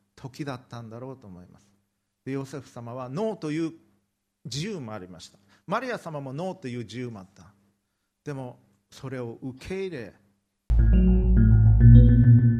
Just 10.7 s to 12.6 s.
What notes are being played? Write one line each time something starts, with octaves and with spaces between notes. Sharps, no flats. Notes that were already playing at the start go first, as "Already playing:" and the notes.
Already playing: A1
A2
F#3
A1
A1
A2
A1
A1
A#2
B3
A#2
A#2
A#2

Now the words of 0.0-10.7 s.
時だったんだろうと思います。でヨセフ様はノーという自由もありました。マリア様もノーという自由もあった。でもそれを受け入れ